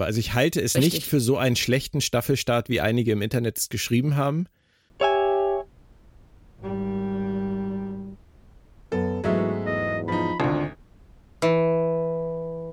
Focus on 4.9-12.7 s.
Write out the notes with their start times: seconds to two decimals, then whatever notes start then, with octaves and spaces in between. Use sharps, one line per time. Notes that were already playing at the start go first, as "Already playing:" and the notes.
5.01 G4 C#5 E5 G#5
6.60 G#1 G3
8.92 F#2 B3 A4
9.24 G#2 E3 F#3 G#3 A3 B3 F#4 E5
9.66 E2 D#5
10.08 F3 D#4 B5
10.40 G#1 D2 D4 F4
11.42 E3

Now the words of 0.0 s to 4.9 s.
Also ich halte es Richtig. nicht für so einen schlechten Staffelstart, wie einige im Internet es geschrieben haben.